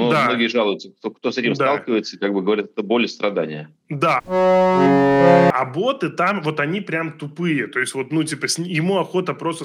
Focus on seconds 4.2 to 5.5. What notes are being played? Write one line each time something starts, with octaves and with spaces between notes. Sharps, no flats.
F#3
C#3
F3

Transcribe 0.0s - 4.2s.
Ну, да. Многие жалуются, кто, кто с этим да. сталкивается, как бы говорят, это боль и страдания. Да,